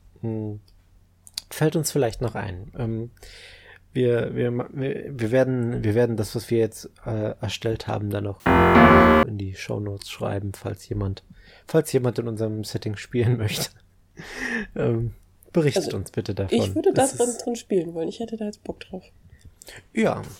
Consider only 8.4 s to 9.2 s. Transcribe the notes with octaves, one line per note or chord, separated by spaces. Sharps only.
F1
D#2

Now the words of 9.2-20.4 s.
in die Show Notes schreiben, falls jemand, falls jemand in unserem Setting spielen möchte. ähm, Berichtet also, uns bitte davon. Ich würde da drin, drin spielen wollen. Ich hätte da jetzt Bock drauf. Ja,